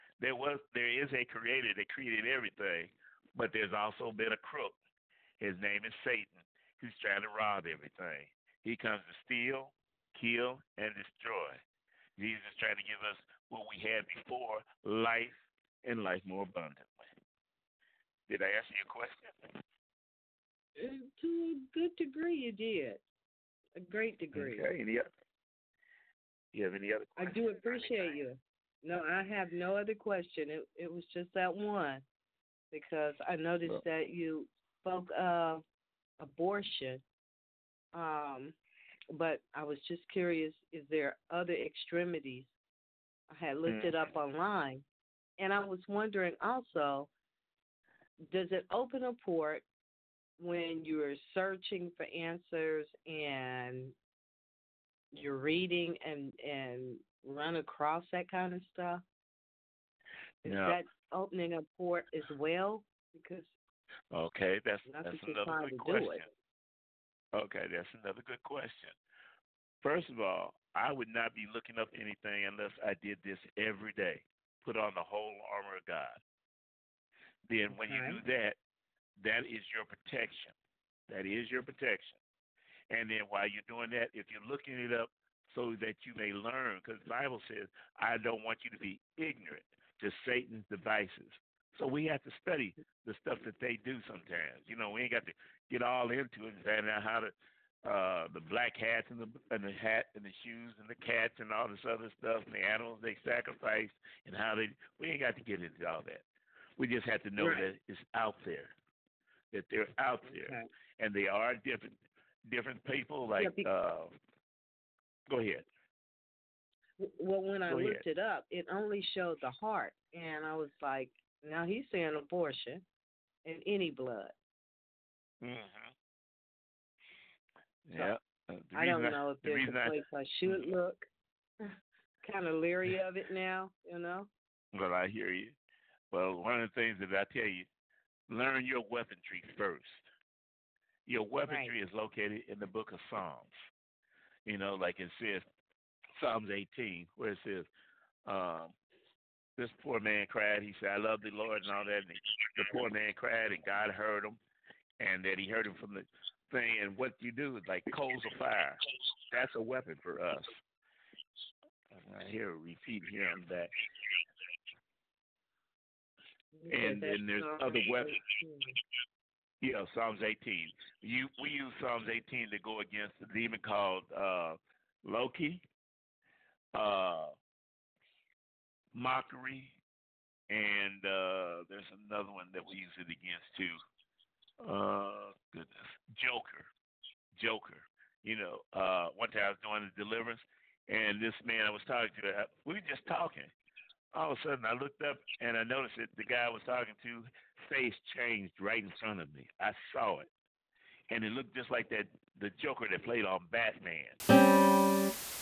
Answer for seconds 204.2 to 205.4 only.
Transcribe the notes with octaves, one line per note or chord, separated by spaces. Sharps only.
G3 C4 C#4